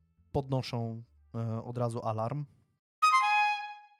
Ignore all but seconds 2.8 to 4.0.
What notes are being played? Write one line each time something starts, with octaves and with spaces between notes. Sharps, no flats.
D#6
C6
G#5